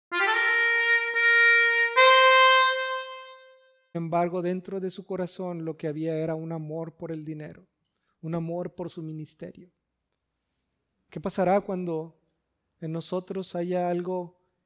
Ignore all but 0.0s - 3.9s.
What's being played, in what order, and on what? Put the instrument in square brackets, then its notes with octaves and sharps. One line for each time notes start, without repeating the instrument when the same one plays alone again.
[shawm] F4
G4
A4
A#4
A#4
C5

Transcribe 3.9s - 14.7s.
embargo dentro de su corazón lo que había era un amor por el dinero, un amor por su ministerio. ¿Qué pasará cuando en nosotros haya algo